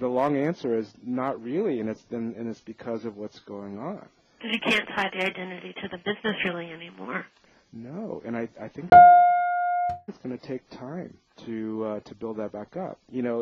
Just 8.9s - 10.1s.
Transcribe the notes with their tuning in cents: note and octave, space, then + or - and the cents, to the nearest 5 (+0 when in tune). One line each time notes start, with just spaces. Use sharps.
F5 +25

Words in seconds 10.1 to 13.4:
it's going to take time to uh, to build that back up. You know,